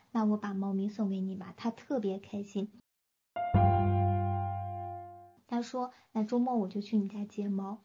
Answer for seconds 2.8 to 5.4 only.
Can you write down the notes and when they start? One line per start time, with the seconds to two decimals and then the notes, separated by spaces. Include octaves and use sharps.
3.36 F5
3.54 G2 G3 F4 F5 G5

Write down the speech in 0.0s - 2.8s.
那我把猫咪送给你吧，他特别开心。